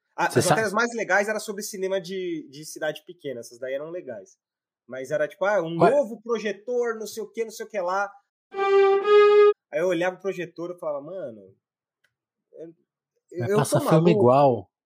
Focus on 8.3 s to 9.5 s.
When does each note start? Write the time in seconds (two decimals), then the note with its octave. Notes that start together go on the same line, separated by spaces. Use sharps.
8.57 G4
9.03 G#4